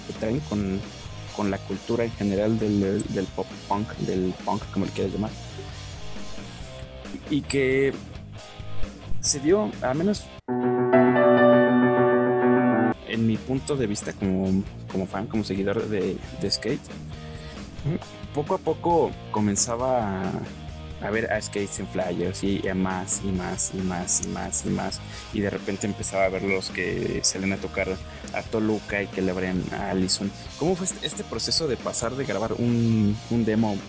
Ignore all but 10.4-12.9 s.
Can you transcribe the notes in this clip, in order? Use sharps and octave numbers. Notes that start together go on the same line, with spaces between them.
B2
B2
B2
B2 E5
B2
D5
B2
B2 D5
B2
B2
B2
B2
B2
B2
B2
B2
A2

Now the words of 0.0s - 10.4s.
que traen, con, con la cultura en general del, del pop punk, del punk, como le quieras llamar. Y que se dio, al menos